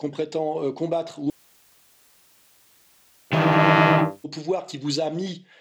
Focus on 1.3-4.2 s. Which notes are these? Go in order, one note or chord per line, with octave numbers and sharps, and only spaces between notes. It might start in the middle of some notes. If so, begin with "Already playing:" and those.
G2 D#3 E3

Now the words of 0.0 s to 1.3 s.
qu'on prétend euh, combattre ou